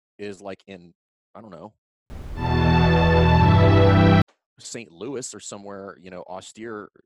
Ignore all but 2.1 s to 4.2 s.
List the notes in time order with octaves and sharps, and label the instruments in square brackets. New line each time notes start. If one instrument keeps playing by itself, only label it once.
[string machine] E2 B2 A5
G2 E3 E5
G5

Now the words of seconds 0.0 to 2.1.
is like in i don't know